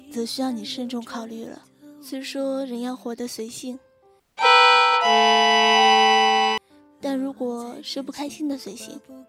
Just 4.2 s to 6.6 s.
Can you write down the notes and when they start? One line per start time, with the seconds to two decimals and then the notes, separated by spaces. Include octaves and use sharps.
4.39 B4 G5 A5 A#5 E6
5.01 A3 F5 G#5 B5
5.74 G5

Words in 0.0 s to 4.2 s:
则需要你慎重考虑了。虽说人要活得随性，